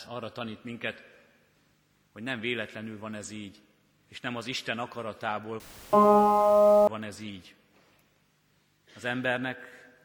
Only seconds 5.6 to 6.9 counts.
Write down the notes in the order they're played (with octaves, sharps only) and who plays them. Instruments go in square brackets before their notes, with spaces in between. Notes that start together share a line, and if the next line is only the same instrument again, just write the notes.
[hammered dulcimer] G#3